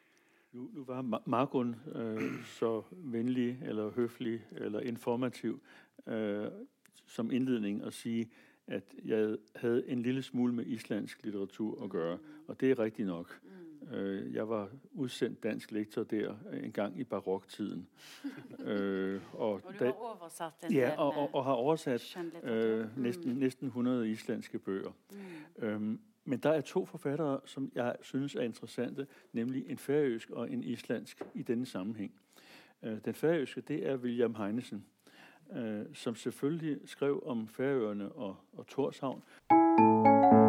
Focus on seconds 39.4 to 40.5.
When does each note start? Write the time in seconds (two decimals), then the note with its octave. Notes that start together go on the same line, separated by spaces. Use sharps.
39.50 E4 G#5
39.78 A2 A5
40.05 C#4 G#5
40.23 F#5
40.31 A2